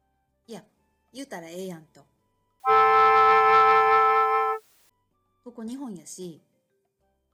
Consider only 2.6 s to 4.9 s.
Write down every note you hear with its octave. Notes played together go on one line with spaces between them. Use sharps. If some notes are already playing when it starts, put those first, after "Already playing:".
A4 G5 C6 E6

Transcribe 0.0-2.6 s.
いや、言うたらええやんと。